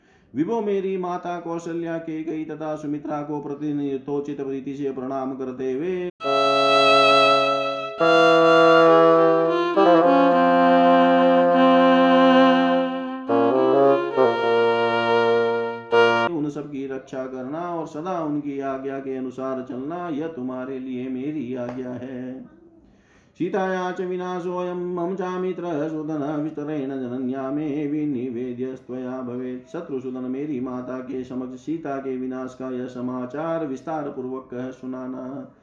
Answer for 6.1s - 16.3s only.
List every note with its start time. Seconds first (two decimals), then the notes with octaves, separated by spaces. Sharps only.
6.25 C#3 E5
8.00 E3 F5
8.45 F5
8.89 G#4
9.18 G4
9.48 F4
9.76 G3 E4
9.85 F3
9.94 E3
10.02 F3 C#4
10.36 C4
11.53 C4
13.29 A#2 C#4
13.51 C3
13.57 E4
13.73 C#3
13.88 F4
14.16 C3 A#4
14.25 A#2
14.43 A#2
15.92 A#2 A#4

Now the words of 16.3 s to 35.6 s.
उन सब की रक्षा करना और सदा उनकी आज्ञा के अनुसार चलना, यह तुम्हारे लिए मेरी आज्ञा है। सीताया च विनाशोऽयं मम चामित्र सुदन वितरेण जनन्या मे विनिवेद्यस्त्वया भवेत्। शत्रुसुदन मेरी माता के समक्ष सीता के विनाश का यह समाचार विस्तार पूर्वक सुनाना।